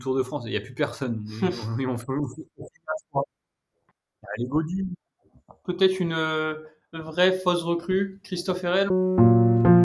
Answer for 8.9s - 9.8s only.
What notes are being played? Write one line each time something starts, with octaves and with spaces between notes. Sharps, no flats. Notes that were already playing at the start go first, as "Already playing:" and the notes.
Already playing: F#3
A#2
F3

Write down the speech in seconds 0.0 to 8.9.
Tour de France. Il n'y a plus personne. Allez, Peut-être une vraie fausse recrue, Christophe Herel.